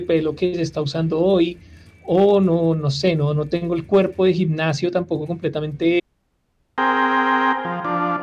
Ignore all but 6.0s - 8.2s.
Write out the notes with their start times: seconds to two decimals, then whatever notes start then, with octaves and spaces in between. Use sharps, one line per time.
6.78 C4 G#4 A#4 G5
7.65 F3
7.85 F3 D4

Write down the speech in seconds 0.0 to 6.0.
pelo que se está usando hoy, o no, no sé, no, no tengo el cuerpo de gimnasio tampoco completamente